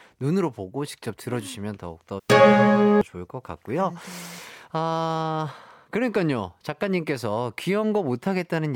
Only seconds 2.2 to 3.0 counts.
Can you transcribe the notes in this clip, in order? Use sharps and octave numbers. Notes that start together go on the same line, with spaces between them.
G#3 C#5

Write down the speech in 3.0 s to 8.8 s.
좋을 것 같고요. 아, 그러니까요. 작가님께서 귀여운 거 못하겠다는